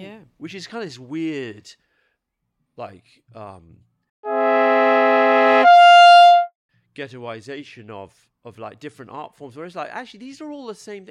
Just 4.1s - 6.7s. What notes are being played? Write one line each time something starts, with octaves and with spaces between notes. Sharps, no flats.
C4 G#4 E5
F5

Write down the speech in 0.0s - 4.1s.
Yeah. Which is kind of this weird, like, um,